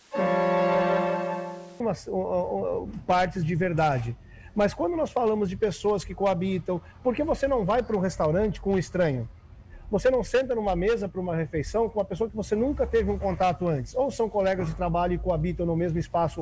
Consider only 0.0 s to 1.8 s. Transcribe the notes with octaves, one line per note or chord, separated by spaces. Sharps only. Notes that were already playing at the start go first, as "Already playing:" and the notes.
F3 G3 C#5 A5